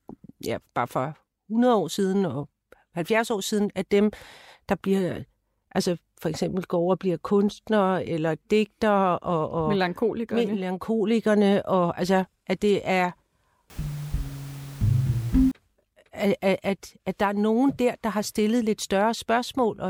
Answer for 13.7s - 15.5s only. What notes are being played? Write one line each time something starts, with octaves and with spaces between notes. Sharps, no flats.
D3
C#3
G#2 C3
A#2 E4
F3 C4